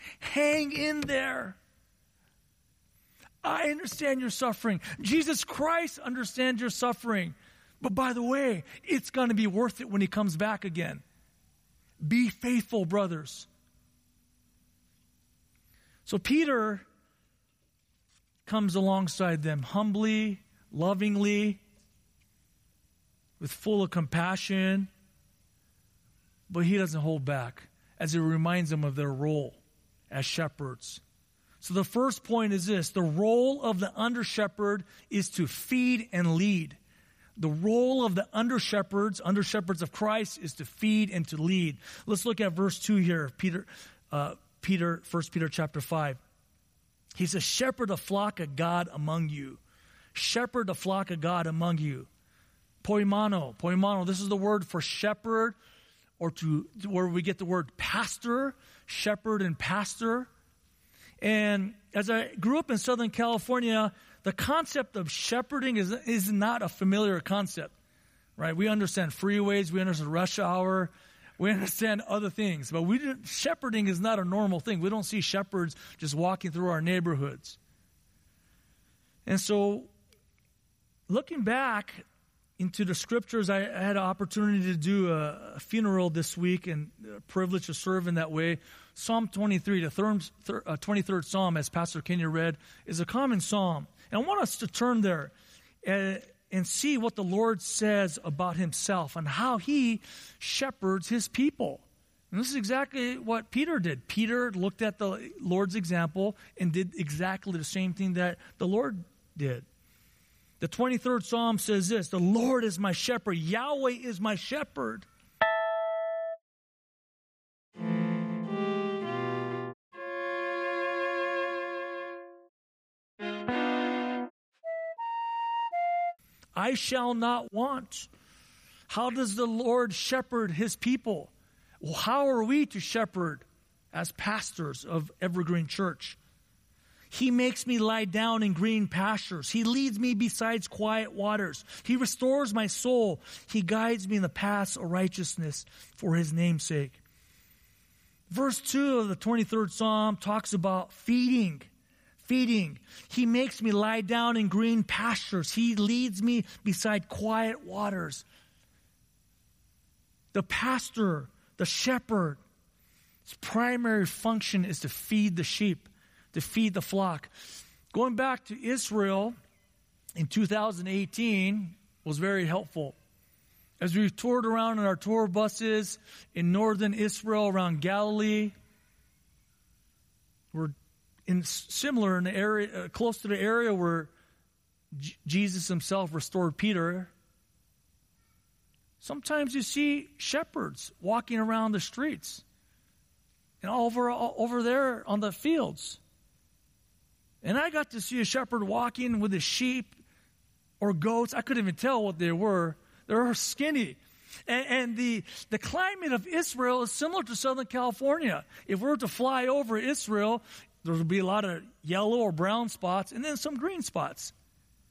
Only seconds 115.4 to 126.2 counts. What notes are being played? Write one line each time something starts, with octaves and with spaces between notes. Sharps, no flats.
E5 A5
E3 F3 A3
G#3 G4
B2 F4 G4
F4 C#5
G#3 F4
B3 D4 D#4 F4
E5
A#5
F5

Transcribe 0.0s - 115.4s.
Hang in there. I understand your suffering. Jesus Christ understands your suffering. But by the way, it's going to be worth it when he comes back again. Be faithful, brothers. So Peter comes alongside them humbly, lovingly, with full of compassion, but he doesn't hold back as he reminds them of their role as shepherds. So the first point is this the role of the under shepherd is to feed and lead. The role of the under shepherds, under shepherds of Christ, is to feed and to lead. Let's look at verse 2 here, Peter, uh, Peter, 1 Peter chapter 5. He says, Shepherd a flock of God among you. Shepherd a flock of God among you. Poimano, poimano, this is the word for shepherd, or to where we get the word pastor, shepherd and pastor. And as I grew up in Southern California, the concept of shepherding is, is not a familiar concept, right? We understand freeways, we understand rush hour, we understand other things, but we shepherding is not a normal thing. We don't see shepherds just walking through our neighborhoods. And so, looking back, into the scriptures. I, had an opportunity to do a, funeral this week and a privilege to serve in that way. Psalm 23, the third, thir, uh, 23rd Psalm, as Pastor Kenya read, is a common psalm. And I want us to turn there and, and see what the Lord says about himself and how he shepherds his people. And this is exactly what Peter did. Peter looked at the Lord's example and did exactly the same thing that the Lord did. The 23rd Psalm says this The Lord is my shepherd, Yahweh is my shepherd.